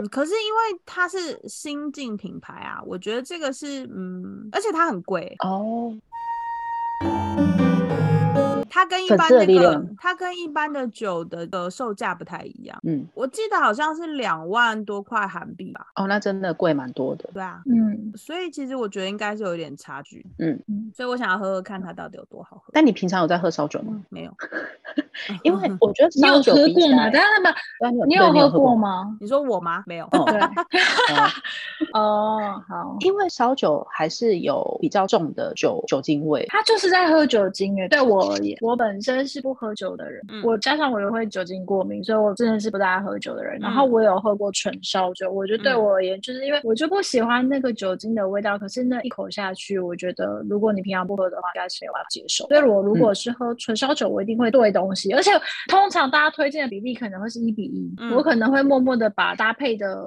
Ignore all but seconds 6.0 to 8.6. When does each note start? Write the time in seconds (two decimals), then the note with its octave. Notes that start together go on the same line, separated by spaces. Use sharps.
6.13 A#5
7.01 F#2 G#3 E4 A5
7.37 F3 G3 D4
7.58 F#3 C4 G4 B4
7.90 A2 D#3 E3 B3 A#4 G#5
8.35 G#3 C#4 A#4 C#5 D#6